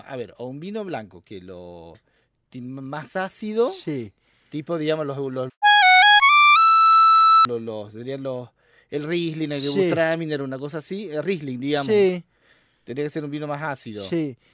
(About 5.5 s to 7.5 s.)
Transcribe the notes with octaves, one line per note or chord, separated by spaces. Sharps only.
G#5
F#5
G#5
C#6
D6
E6